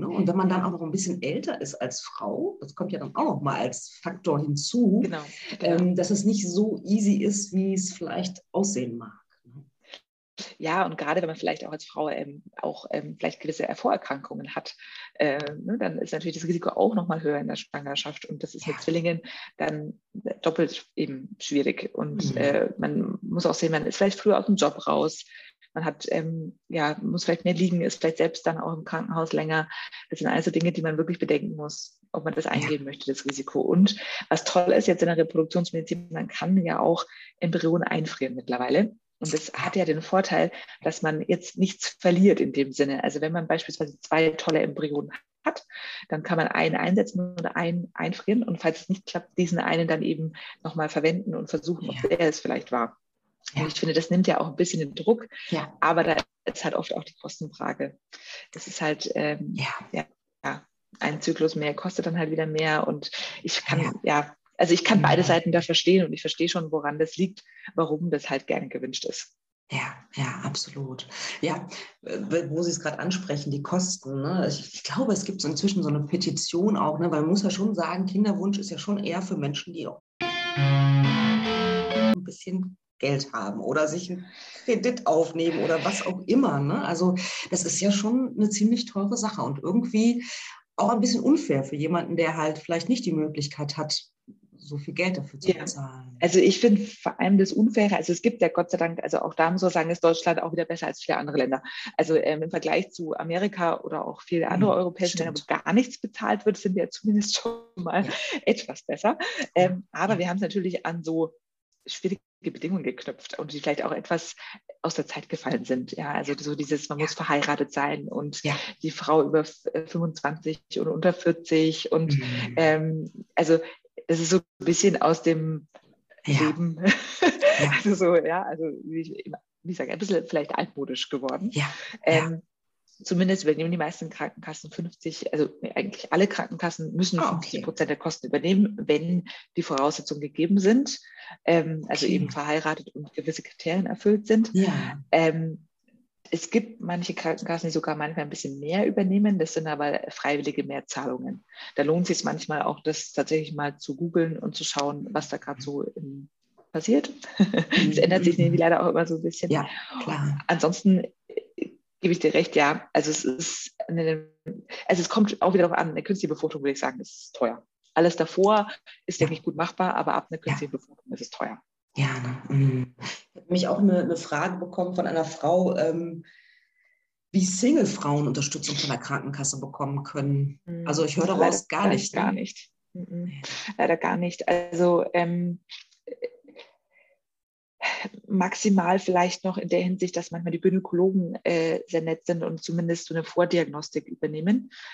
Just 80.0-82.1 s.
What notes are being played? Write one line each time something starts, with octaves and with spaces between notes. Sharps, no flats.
F4
C#3
A3 B4
A4 F5
A3 C#5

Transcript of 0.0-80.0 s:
Ne? Und wenn man dann auch noch ein bisschen älter ist als Frau, das kommt ja dann auch nochmal als Faktor hinzu, genau. genau. Ähm, dass es nicht so easy ist, wie es vielleicht aussehen mag. Ja, und gerade wenn man vielleicht auch als Frau ähm, auch ähm, vielleicht gewisse Vorerkrankungen hat, äh, ne, dann ist natürlich das Risiko auch nochmal höher in der Schwangerschaft. Und das ist mit Zwillingen dann doppelt eben schwierig. Und mhm. äh, man muss auch sehen, man ist vielleicht früher aus dem Job raus. Man hat, ähm, ja, muss vielleicht mehr liegen, ist vielleicht selbst dann auch im Krankenhaus länger. Das sind also Dinge, die man wirklich bedenken muss, ob man das eingehen ja. möchte, das Risiko. Und was toll ist jetzt in der Reproduktionsmedizin, man kann ja auch Embryonen einfrieren mittlerweile. Und das hat ja den Vorteil, dass man jetzt nichts verliert in dem Sinne. Also wenn man beispielsweise zwei tolle Embryonen hat, dann kann man einen einsetzen oder einen einfrieren und falls es nicht klappt, diesen einen dann eben nochmal verwenden und versuchen, ob der es vielleicht war. Ja. Und ich finde, das nimmt ja auch ein bisschen den Druck, ja. aber da ist halt oft auch die Kostenfrage. Das ist halt, ähm, ja. ja, ja, ein Zyklus mehr kostet dann halt wieder mehr und ich kann, ja, ja also ich kann beide Seiten da verstehen und ich verstehe schon, woran das liegt, warum das halt gerne gewünscht ist. Ja, ja, absolut. Ja, wo Sie es gerade ansprechen, die Kosten. Ne? Ich, ich, glaube, es gibt so inzwischen so eine Petition auch, ne? weil man muss ja schon sagen, Kinderwunsch ist ja schon eher für Menschen, die auch